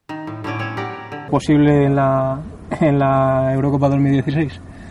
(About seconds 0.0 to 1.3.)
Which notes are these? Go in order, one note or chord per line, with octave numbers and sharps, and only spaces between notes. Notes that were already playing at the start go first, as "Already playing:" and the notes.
D#3
A2
A2 D3 C#4 D5
C4 C#4 C#5
G4 A#4 D5 F#5
D3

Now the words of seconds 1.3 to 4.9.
posible en la, en la Eurocopa 2016